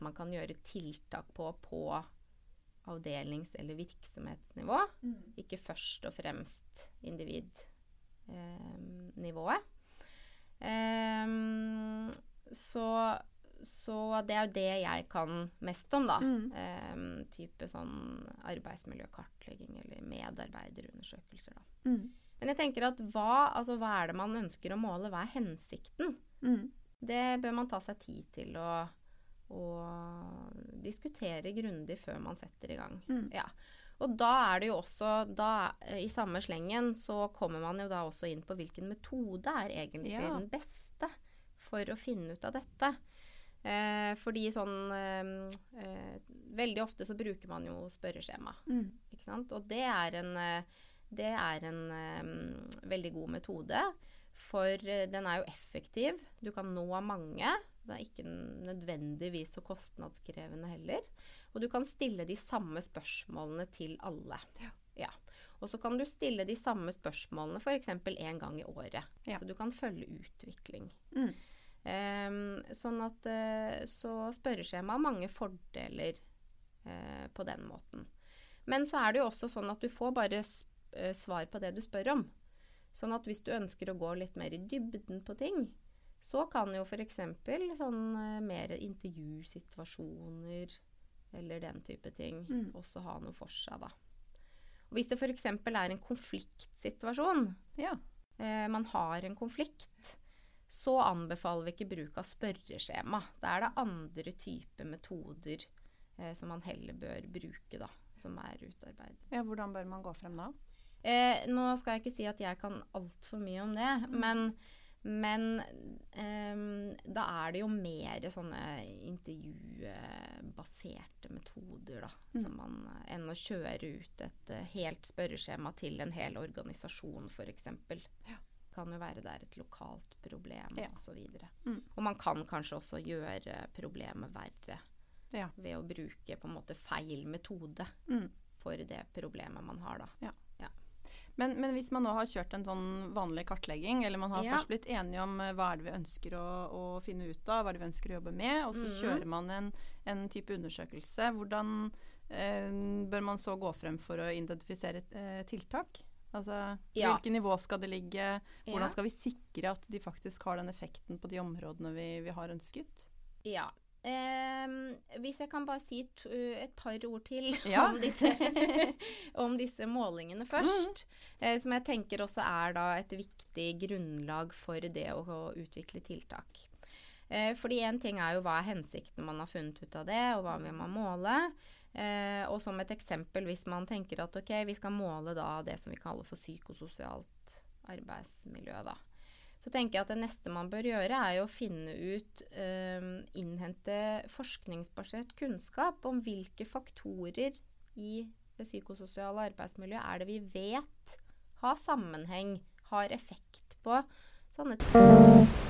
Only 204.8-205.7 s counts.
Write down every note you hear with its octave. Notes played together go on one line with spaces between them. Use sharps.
D3 G3 A3 A#3